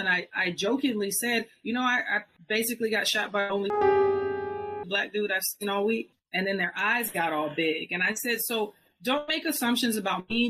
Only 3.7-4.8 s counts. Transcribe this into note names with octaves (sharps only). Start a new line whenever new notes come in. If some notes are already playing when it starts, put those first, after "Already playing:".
Already playing: G#4
G4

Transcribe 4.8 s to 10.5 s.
black dude I've seen all week. And then their eyes got all big. And I said, so don't make assumptions about me.